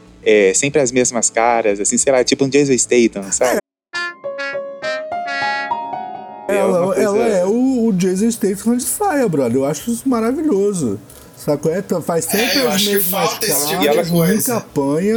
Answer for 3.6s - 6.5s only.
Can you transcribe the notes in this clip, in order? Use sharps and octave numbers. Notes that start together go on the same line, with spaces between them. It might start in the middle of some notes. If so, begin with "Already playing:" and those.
F4 C6
C#5
C#4
C#5
C4 D#5
F5
C#4
G#5
A#5
F#5
F#5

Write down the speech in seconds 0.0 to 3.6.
É, sempre as mesmas caras, assim, sei lá, tipo um Jason Statham, sabe?